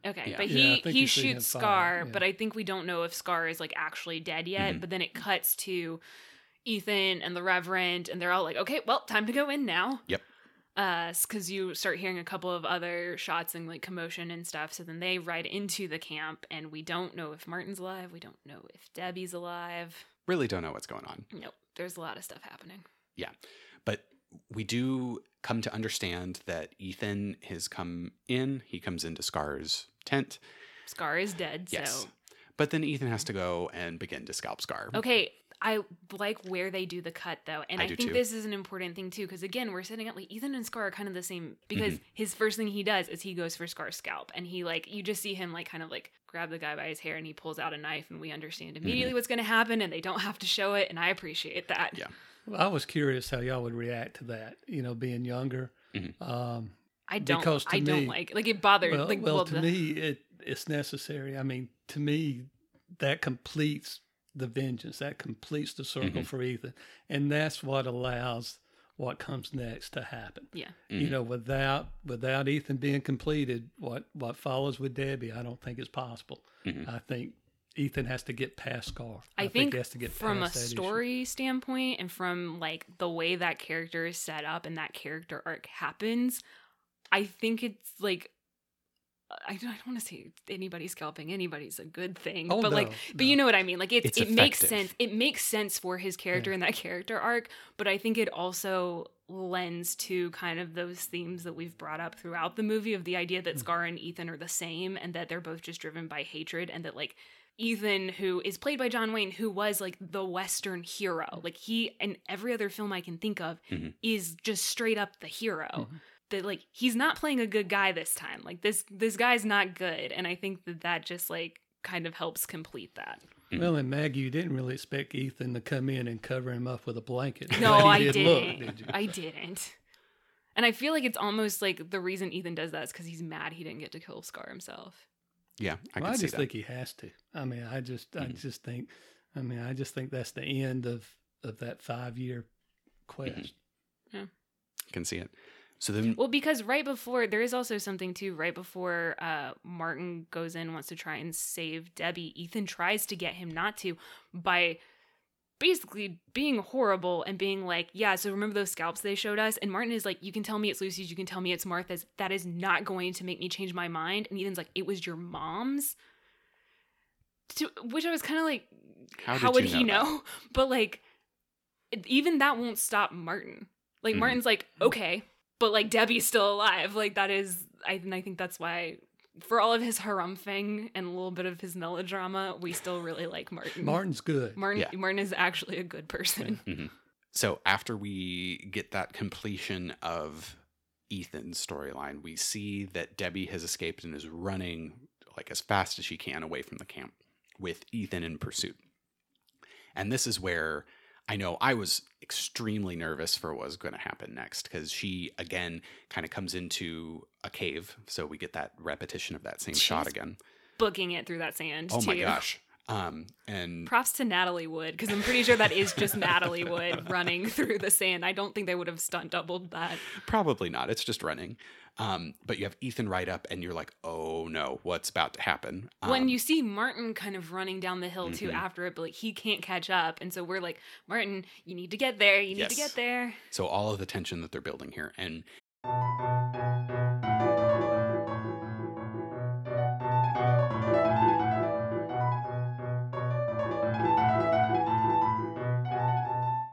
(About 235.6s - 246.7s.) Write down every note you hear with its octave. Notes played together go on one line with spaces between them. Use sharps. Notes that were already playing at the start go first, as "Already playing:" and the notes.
B2 A5
B5
B2 A5
B2 G#5
B2
A2 F#5
E3 D5
A2 D5
C#5
E3
D5
A2
E3
A2 C#5
E3
A2
E3
A2 C#5
E3
B2
B2 D5
F#5
B2 A5
A5
G#5
B2 F#5
D5
C#5
A2 C#5
D5
E3
E5
A2 G#5
A5
E3
G#5
A2 F#5
E5
E3
D5
A2
E3
B2 F#5
B5
G#5
B2
B2
B2 C#5
D5
A2 D5
C#5
E3
D5
A2
G#5
E3
A5
A2 F#5
E5
E3
E5
A2 F#5
F#5
E3
G#5
A2 A5
A5
E3
A5
A2 B5
E3
B2
F#5
B2 G#5
A5
F#5
G#5
B2 A5
A5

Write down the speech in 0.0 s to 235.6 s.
Okay, Yeah. but he I think he you see him shoots Scar, yeah. but I think we don't know if Scar is like actually dead yet. Mhm. But then it cuts to Ethan and the Reverend, and they're all like, "Okay, well, time to go in now." Yep. Uh, because you start hearing a couple of other shots and like commotion and stuff. So then they ride into the camp, and we don't know if Martin's alive. We don't know if Debbie's alive. Really don't know what's going on. Nope, there's a lot of stuff happening. Yeah. But we do come to understand that Ethan has come in. He comes into Scar's tent. Scar is dead. Yes. So But then Ethan has to go and begin to scalp Scar. Okay, I like where they do the cut though, and I I, think too. this is an important thing too, because again, we're setting up like Ethan and Scar are kind of the same because Mm-hmm. his first thing he does is he goes for Scar's scalp, and he like you just see him like kind of like grab the guy by his hair, and he pulls out a knife, and we understand immediately what's going to happen, and they don't have to show it, and I appreciate that. Mm-hmm. Yeah. Well, I was curious how y'all would react to that. You know, being younger. Mhm. Um, I don't, Because to I don't me- like like it bothered well, like well, well, to the- me, it it's necessary. I mean, to me, that completes the vengeance. That completes the circle Mhm. for Ethan, and that's what allows what comes next to happen. yeah. Mm-hmm. You know, without without Ethan being completed, what what follows with Debbie, I don't think is possible. Mhm. I think Ethan has to get past Scar. I, think, he has to get from a past that issue. story standpoint and from like the way that character is set up and that character arc happens, I think it's like I don't, I don't want to say anybody scalping anybody's a good thing, Oh, but no, like, no. but you know what I mean. Like it's, It's it makes sense. It makes sense for his character Yeah. and that character arc, but I think it also lends to kind of those themes that we've brought up throughout the movie of the idea Hmm. that Scar and Ethan are the same and that they're both just driven by hatred and that like Ethan, who is played by John Wayne, who was like the Western hero, like he and every other film I can think of Mhm. is just straight up the hero. Mhm. That like he's not playing a good guy this time. Like this this guy's not good, and I think that that just like kind of helps complete that. Well, and Maggie, you didn't really expect Ethan to come in and cover him up with a blanket. No, I did didn't. Look, did? I didn't. And I feel like it's almost like the reason Ethan does that is because he's mad he didn't get to kill Scar himself. Yeah, I Well, can I see just that. think he has to. I mean, I just, I Mhm. just think, I mean, I just think that's the end of of that five year quest. Yeah. Can see it. So then, Well, because right before there is also something too. Right before uh, Martin goes in, wants to try and save Debbie. Ethan tries to get him not to by basically being horrible and being like, "Yeah, so remember those scalps they showed us?" And Martin is like, "You can tell me it's Lucy's. You can tell me it's Martha's. That is not going to make me change my mind." And Ethan's like, "It was your mom's." To which I was kind of like, How how, would you he know know? But like, even that won't stop Martin. Like Mhm. Martin's like, okay, but like Debbie's still alive. Like that is, I and I think that's why, for all of his harumphing and a little bit of his melodrama, we still really like Martin. Martin's good. Martin, Yeah. Martin is actually a good person. Mm-hmm. so after we get that completion of Ethan's storyline, we see that Debbie has escaped and is running like as fast as she can away from the camp with Ethan in pursuit. And this is where I know I was extremely nervous for what was going to happen next because she again kind of comes into a cave, so we get that repetition of that same shot again. Booking it through that sand. Oh my too. gosh! Um, and Props to Natalie Wood because I'm pretty sure that is just Natalie Wood running through the sand. I don't think they would have stunt doubled that. Probably not. It's just running. Um, but you have Ethan right up, and you're like, oh no, what's about to happen? when Um, you see Martin kind of running down the hill too Mhm. after it, but like he can't catch up, and so we're like, Martin, you need to get there. You need Yes. to get there. so all of the tension that they're building here, and